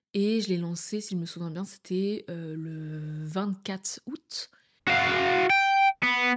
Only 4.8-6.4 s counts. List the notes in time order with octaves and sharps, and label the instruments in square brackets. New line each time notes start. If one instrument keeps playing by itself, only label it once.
[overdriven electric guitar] F#4 F5
G5
B3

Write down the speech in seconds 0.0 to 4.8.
Et je l'ai lancé, si je me souviens bien, c'était euh, le 24 août.